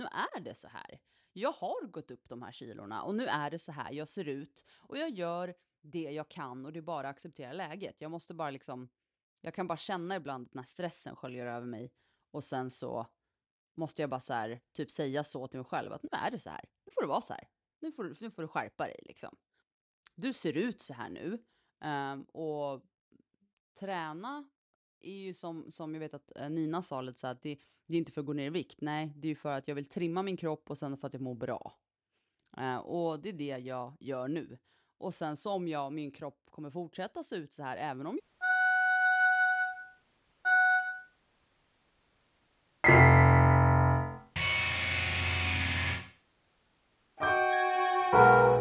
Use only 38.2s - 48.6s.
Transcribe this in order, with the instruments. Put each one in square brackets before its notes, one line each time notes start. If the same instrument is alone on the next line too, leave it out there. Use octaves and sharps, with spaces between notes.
[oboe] F#5
F#5
[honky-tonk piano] F1 B6 C7
[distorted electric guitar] F2 F#4
[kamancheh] F#4 G5 [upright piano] D#5 D6 G6
[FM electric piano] G#6
[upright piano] B1 G#3 B5 [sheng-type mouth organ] A#4 [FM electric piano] B4 F#5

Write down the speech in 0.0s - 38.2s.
Nu är det så här. Jag har gått upp de här kilorna och nu är det så här jag ser ut och jag gör det jag kan och det är bara att acceptera läget. Jag måste bara liksom, jag kan bara känna ibland när stressen sköljer över mig och sen så måste jag bara så här, typ säga så till mig själv att nu är det så här. Nu får det vara så här. Nu får, nu får du skärpa dig liksom. Du ser ut så här nu um, och träna är ju som, som jag vet att eh, Nina sa lite så här att det, det är inte för att gå ner i vikt. Nej, det är ju för att jag vill trimma min kropp och sen för att jag mår bra. Uh, och det är det jag gör nu. Och sen så om jag, min kropp kommer fortsätta se ut så här, även om